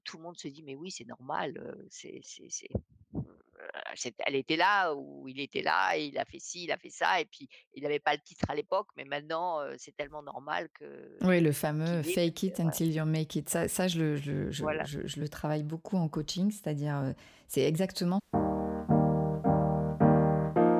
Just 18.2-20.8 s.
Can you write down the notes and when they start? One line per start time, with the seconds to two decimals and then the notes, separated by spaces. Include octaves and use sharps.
18.33 D#2 D#3 G3 A#3
18.89 D#2 D#3 G3 A#3
19.44 D#2 D#3 G3 A#3
20.00 D#2 D#3 G3 A#3
20.56 F3 A#3 D#4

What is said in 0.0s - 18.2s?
tout le monde se dit: «Mais oui, c'est normal, c'est c'est c'est, heu, c'est elle était là ou il était là et il a fait ci, il a fait ça et puis il avait pas le titre à l'époque, mais maintenant, c'est tellement normal que Oui, le fameux «fake que» it voilà. until you make it». Ça ça je le je je Voilà. je le travaille beaucoup en coaching, c'est-à-dire, c'est exactement